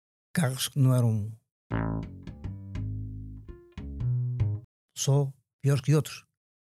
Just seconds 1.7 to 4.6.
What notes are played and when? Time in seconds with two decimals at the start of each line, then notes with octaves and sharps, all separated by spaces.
1.71 A1
2.03 F#1
2.27 D2
2.44 G2
2.75 G#1
3.49 F4
3.78 C#2
4.00 B2
4.40 G#2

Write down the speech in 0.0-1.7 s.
carros que não eram